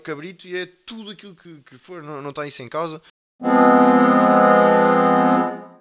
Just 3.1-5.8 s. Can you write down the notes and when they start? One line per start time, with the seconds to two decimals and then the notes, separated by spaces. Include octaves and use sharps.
3.42 F3 G#3 B3 C4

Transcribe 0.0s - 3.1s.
cabrito e é tudo aquilo que, que for, não, não está isso em causa